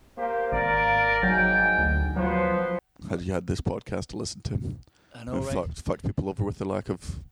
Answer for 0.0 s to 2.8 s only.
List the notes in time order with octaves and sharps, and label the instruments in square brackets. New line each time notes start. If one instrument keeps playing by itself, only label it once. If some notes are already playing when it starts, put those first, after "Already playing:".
[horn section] A#3 G4 C5
[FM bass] G#1 [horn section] A#3 A#4 D5
[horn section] G#2 G5 G#5 [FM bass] F#3
[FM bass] D2
[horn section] F3 B3 C5 [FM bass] F#3